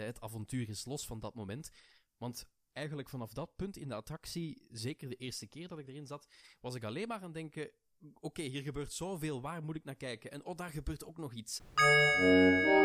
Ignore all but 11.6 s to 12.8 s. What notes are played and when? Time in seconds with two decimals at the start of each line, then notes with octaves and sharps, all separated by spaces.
11.78 D3 D#6 G#6 C#7
12.14 F#2
12.63 G3 D#4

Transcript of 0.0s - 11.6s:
Het avontuur is los van dat moment. Want eigenlijk vanaf dat punt in de attractie, zeker de eerste keer dat ik erin zat, was ik alleen maar aan het denken: oké, hier gebeurt zoveel, waar moet ik naar kijken? En oh, daar gebeurt ook nog iets.